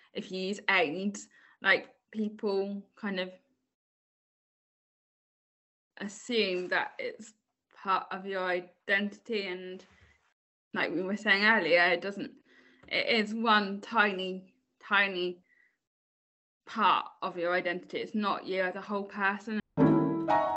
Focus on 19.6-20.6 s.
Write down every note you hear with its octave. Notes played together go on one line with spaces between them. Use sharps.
D#3 G3 A3 A#3 C#4 E4
E4
D#5 E5 F#5 G#5 A#5 C#6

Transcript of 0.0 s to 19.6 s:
if you use aids, like people kind of assume that it's part of your identity and like we were saying earlier, it doesn't it is one tiny, tiny part of your identity. It's not you as a whole person